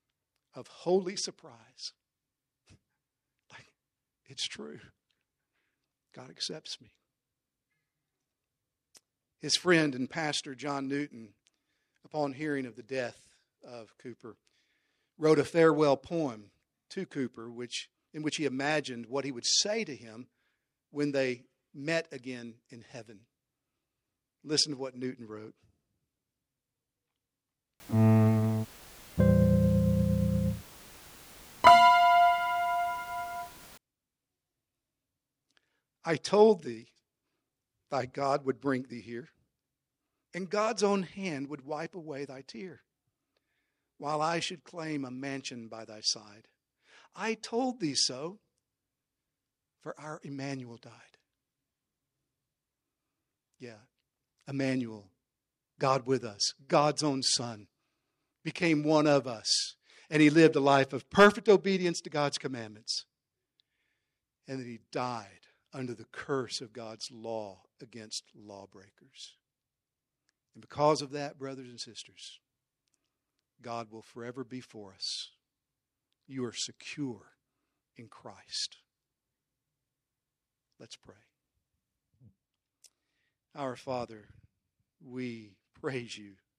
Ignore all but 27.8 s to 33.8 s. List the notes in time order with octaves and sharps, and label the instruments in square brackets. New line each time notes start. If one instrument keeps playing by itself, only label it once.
[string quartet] A2
[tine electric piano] D#2 A2 E3 G3 C5
[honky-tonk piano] F5 B5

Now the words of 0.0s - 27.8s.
of holy surprise. like, it's true. God accepts me. His friend and pastor, John Newton, upon hearing of the death of Cowper, wrote a farewell poem to Cowper, which, in which he imagined what he would say to him when they met again in heaven. Listen to what Newton wrote.